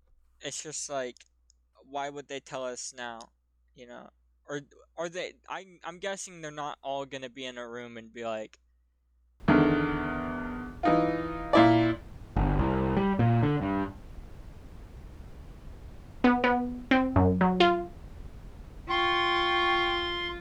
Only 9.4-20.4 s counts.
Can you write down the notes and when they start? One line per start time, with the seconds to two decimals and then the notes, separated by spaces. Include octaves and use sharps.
9.48 E2 D3 D#3
10.83 E3 D#4 F4
11.53 A#2 E4 D5
12.36 G1
12.59 C2
12.97 G3
13.19 A#2
13.43 D3
13.62 G2
16.24 B3
16.44 B3
16.91 C4
17.16 F#2
17.41 F#3
17.60 F4
18.90 F4 G5 C6 C#6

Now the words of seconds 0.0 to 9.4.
it's just like why would they tell us now? You know, or are they? I I'm guessing they're not all gonna be in a room and be like,